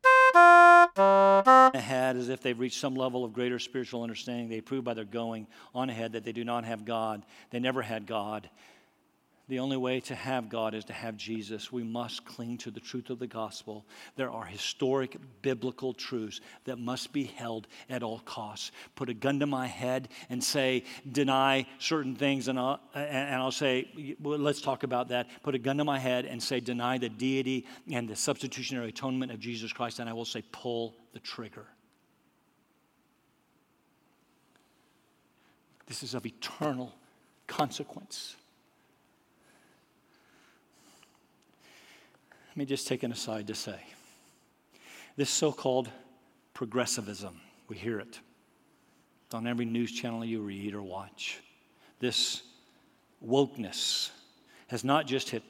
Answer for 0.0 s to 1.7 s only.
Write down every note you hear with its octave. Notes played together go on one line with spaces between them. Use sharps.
C5
F4
G3
C4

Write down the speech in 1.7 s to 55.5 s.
ahead as if they've reached some level of greater spiritual understanding. They prove by their going on ahead that they do not have God. They never had God. The only way to have God is to have Jesus. We must cling to the truth of the gospel. There are historic biblical truths that must be held at all costs. Put a gun to my head and say, deny certain things, and I'll, and I'll say, well, let's talk about that. Put a gun to my head and say, deny the deity and the substitutionary atonement of Jesus Christ, and I will say, pull the trigger. This is of eternal consequence. Let me just take an aside to say this so called progressivism, we hear it. It's on every news channel you read or watch. This wokeness has not just hit